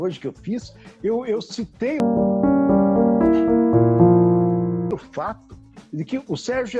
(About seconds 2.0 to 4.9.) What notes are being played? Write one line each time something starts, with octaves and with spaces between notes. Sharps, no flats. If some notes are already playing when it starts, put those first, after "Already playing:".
Already playing: G3 A#3 C#4
G3
C#4
G3
A#3
E4
A#3
A#2
F3